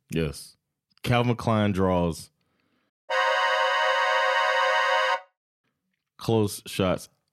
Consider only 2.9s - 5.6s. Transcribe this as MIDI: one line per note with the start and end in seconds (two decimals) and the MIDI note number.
3.10 5.14 72
3.10 5.14 73
3.10 5.14 75
3.10 5.14 78
3.10 5.14 82
3.10 5.14 83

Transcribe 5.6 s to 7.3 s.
close shots.